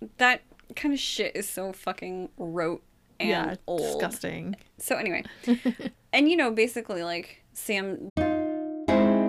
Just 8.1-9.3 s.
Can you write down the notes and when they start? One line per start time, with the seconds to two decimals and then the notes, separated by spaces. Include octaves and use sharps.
8.17 D#4 F4
8.88 G#3 C4 D#4 E4 G#4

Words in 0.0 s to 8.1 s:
that kind of shit is so fucking rote and yeah, old. disgusting. So anyway, and you know, basically, like Sam.